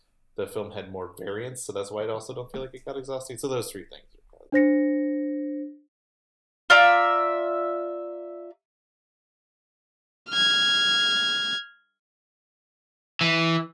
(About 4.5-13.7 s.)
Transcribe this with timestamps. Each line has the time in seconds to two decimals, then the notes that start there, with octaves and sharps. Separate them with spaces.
4.52 D4 C5 A#6 C#7
6.70 F4 D5 E5 A#5
10.29 F6 G#6
13.21 E3